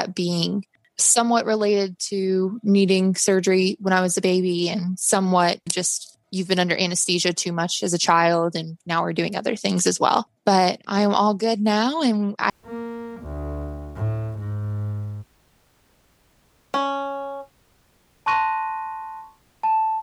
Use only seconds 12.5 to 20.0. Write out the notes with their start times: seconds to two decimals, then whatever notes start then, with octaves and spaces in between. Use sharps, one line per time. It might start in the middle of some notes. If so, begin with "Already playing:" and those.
12.66 A#3
13.21 D2
13.96 A2
14.39 G#2
16.74 C#4
18.26 A5 C6 C#6 F#6 A#6 D#7
19.63 A5